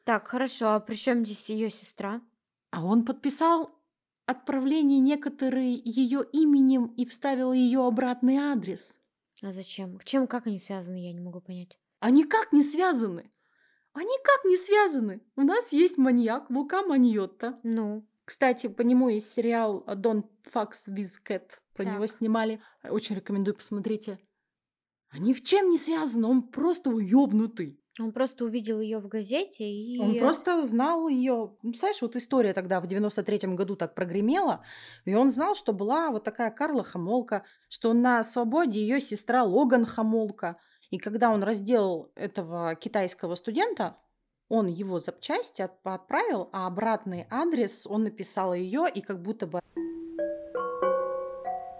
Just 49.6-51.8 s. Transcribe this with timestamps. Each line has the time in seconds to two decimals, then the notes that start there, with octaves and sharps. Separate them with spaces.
49.77 E4
50.19 D5
50.55 B4 C6 C#6
50.82 F#4 C5 C#5 G#5 C6 C#6
51.45 F5 F#5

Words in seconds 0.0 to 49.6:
Так, хорошо. А при чем здесь ее сестра? А он подписал отправление некоторые ее именем и вставил ее обратный адрес. А зачем? К чем, как они связаны, я не могу понять. Они как не связаны? Они как не связаны? У нас есть маньяк Лука Маньотто. Ну, Кстати, по нему есть сериал Don't Fucks with Cat. Про Так. него снимали. Очень рекомендую, посмотрите. Они в чем не связаны? Он просто уебнутый. он просто увидел ее в газете и... Он просто знал ее. Ну, Знаешь, вот история тогда в 93-м году так прогремела, и он знал, что была вот такая Карла Хамолка, что на свободе ее сестра Логан Хамолка. И когда он разделал этого китайского студента, он его запчасти от- отправил, а обратный адрес он написал ее, и как будто бы